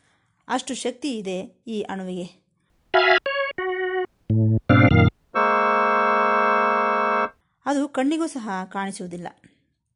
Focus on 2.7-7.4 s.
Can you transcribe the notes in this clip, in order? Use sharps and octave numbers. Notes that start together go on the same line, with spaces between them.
F#4 E5 F5 G#5 B5 F6
C#5
F#4
A2
G#2 B2 C4 D4 F5
F#2 A#2 D#3 F5
G#3 A#3 C5 C#6 E6